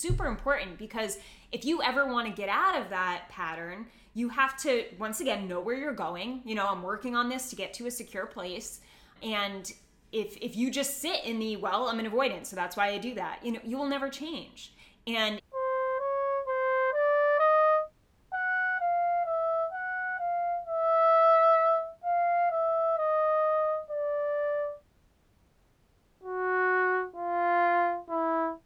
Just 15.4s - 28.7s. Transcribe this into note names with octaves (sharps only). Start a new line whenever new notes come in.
C5
C#5
C5
D5
D#5
F#5
F5
E5
F#5
F5
E5
F5
E5
D#5
D5
F#4
F4
E4